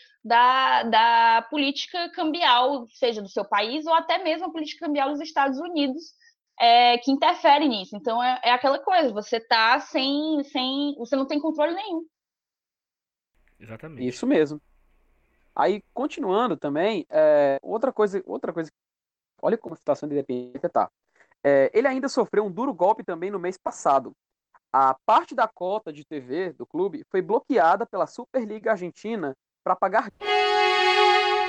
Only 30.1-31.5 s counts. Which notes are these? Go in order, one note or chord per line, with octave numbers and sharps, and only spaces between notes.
F#4 G#4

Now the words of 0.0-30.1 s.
da, da política cambial, seja do seu país ou até mesmo a política cambial dos Estados Unidos, é, que interfere nisso. Então, é, é aquela coisa, você tá sem, sem. Você não tem controle nenhum. Exatamente. Isso mesmo. Aí, continuando também, é, outra coisa, outra coisa, olha como a situação do Independente tá. É, ele ainda sofreu um duro golpe também no mês passado. A parte da cota de TV do clube foi bloqueada pela Superliga Argentina para pagar